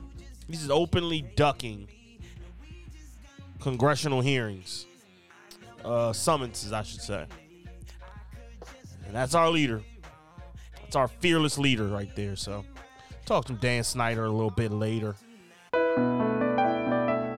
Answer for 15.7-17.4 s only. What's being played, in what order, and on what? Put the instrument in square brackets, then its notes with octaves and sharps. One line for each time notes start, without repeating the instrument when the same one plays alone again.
[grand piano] E4 [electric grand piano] B4
[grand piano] B2
A3
[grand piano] B2 [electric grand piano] D5
[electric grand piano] G5
[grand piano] E4
[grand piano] B2 [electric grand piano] D5
[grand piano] A3 [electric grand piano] E5